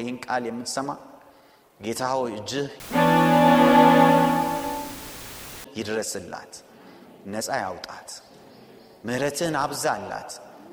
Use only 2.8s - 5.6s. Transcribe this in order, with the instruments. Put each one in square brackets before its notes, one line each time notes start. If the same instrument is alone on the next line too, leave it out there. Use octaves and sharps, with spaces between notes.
[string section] E3 B3 C#4 D4